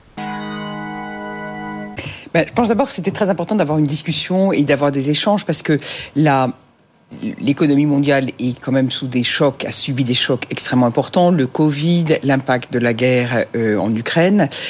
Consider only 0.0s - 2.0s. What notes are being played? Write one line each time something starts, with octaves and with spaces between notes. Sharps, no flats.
D#3 G#3 F#5 B5